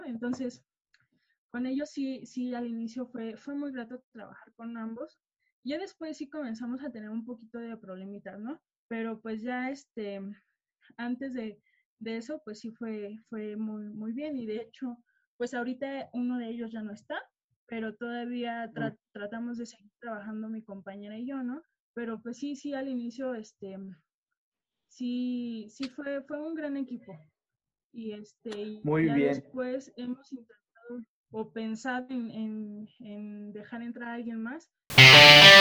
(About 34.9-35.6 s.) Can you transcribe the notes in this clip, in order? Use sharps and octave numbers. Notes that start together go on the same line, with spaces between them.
C3
D3
G3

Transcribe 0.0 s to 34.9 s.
Entonces, con ellos sí, sí, al inicio fue, fue muy grato trabajar con ambos. Ya después sí comenzamos a tener un poquito de problemitas, ¿no? Pero pues ya este, antes de, de eso, pues sí fue, fue muy, muy bien. Y de hecho, pues ahorita uno de ellos ya no está, pero todavía tra tratamos de seguir trabajando mi compañera y yo, ¿no? Pero pues sí, sí, al inicio, este, sí, sí fue, fue un gran equipo. Y este, y Muy ya bien. después hemos intentado o pensar en, en, dejar entrar a alguien más,